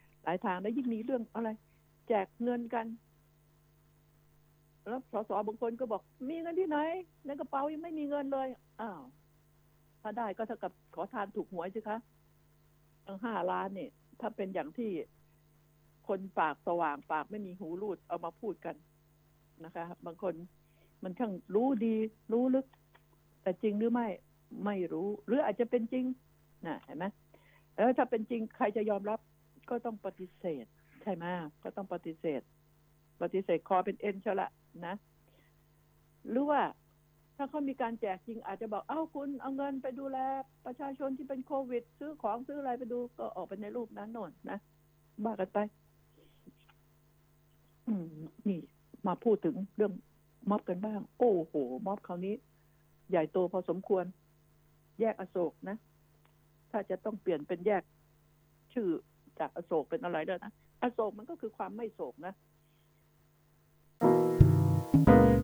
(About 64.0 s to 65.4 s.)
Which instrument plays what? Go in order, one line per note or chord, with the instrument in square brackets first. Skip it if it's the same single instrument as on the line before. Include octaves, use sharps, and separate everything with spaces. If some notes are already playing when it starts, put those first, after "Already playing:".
[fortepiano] B2 E3 A#3
[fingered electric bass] G2 C3 D#3
D#3 C#4
[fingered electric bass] C#2 A#2 C#4 [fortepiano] G#3 A#3 B3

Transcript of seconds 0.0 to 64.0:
หลายทางแล้วยิ่งมีเรื่องอะไรแจกเงินกันแล้วสสบางคนก็บอก มีเงินที่ไหนในกระเป๋ายังไม่มีเงินเลยอ้าวถ้าได้ก็เท่ากับขอทานถูกหวยสิคะั้งห้าล้านเนี่ยถ้าเป็นอย่างที่คนปากสว่างปากไม่มีหูรูดเอามาพูดกันนะคะ บางคนมันช่างรู้ดีรู้ลึกแต่จริงหรือไม่ไม่รู้ หรืออาจจะเป็นจริงนะเห็นไหมแล้วถ้าเป็นจริงใครจะยอมรับก็ต้องปฏิเสธใช่ไหมก็ต้องปฏิเสธปฏิเสธคอเป็นเอ็นเชยวละนะหรือว่าถ้าเขามีการแจกจริงอาจจะบอกเอ้าคุณเอาเงินไปดูแลประชาชนที่เป็นโควิด ซื้อของซื้ออะไรไปดูก็ออกไปในรูปนั้นโน่นนะบ้ากันไปอืม นี่มาพูดถึงเรื่องม็อบกันบ้าง โอ้โหม็อบคราวนี้ใหญ่โตพอสมควรแยกอโศกนะถ้าจะต้องเปลี่ยนเป็นแยกชื่อจากอโศกเป็นอะไรแล้วนะอโศกมันก็คือความไม่โศกนะ